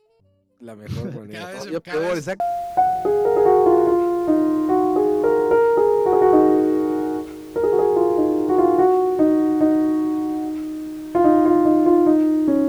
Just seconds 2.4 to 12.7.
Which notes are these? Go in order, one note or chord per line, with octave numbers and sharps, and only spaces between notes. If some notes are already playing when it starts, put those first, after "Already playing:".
Already playing: F5
F#5
G#4
A#4
G#4
F#4
F4
F4
D#4
F#4
G#4
A#4
A#4
G#4
F#4
G#4
F#4
D#4
A#4
G#4
F#4
G#4
F4
D#4
F#4
F4
F#4
D#4
D#4
F4
D#4
F4
D#4
F4
D#4
C#4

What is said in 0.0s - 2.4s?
La mejor manera. Cada vez, cada peor, vez- exacto.